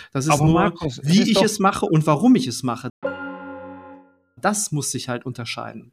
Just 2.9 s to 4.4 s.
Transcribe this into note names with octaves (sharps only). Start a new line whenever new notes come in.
F#2 C5 F6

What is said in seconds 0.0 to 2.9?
Das ist Aber nur, Markus, wie ist ich es mache und warum ich es mache.